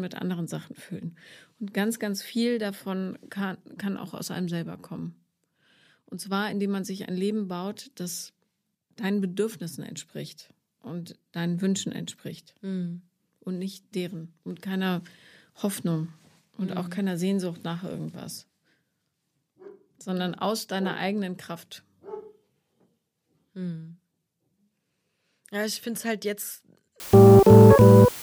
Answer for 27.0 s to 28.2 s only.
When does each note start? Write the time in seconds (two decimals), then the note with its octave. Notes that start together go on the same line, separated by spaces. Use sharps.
27.13 A2 G3 G4
27.46 A2 G3 A4
27.70 C#5
27.79 A2 G3 B4